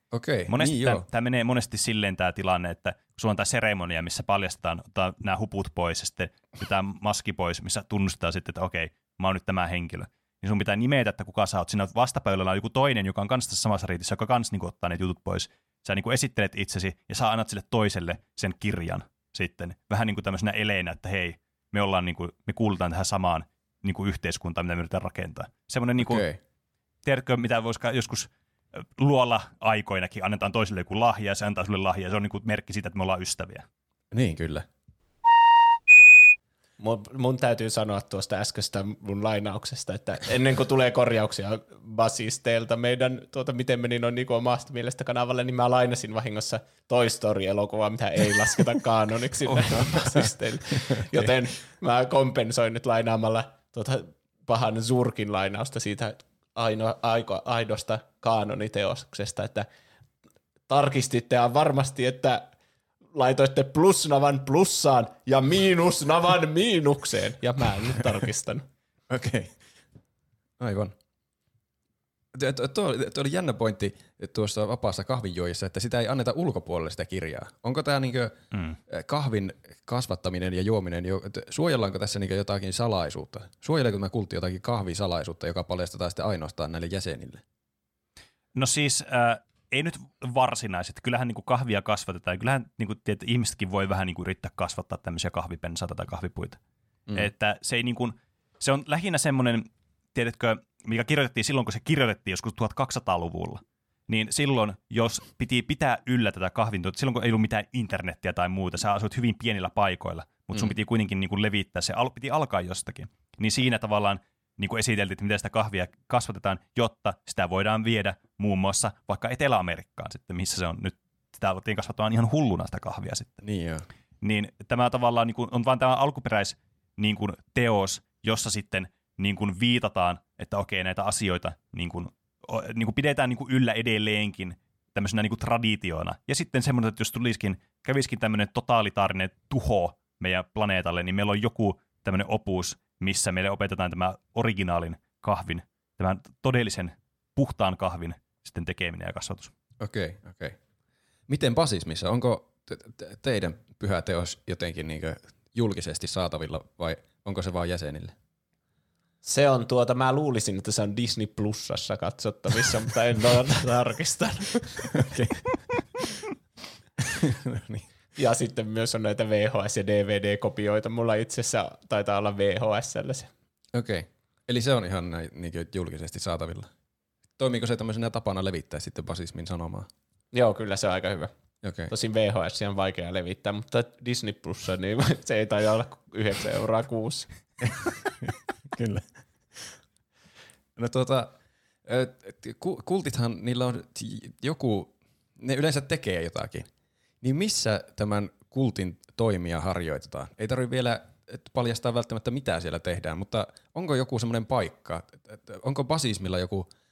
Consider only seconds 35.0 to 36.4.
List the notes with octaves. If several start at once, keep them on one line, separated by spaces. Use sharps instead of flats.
A#5
D#7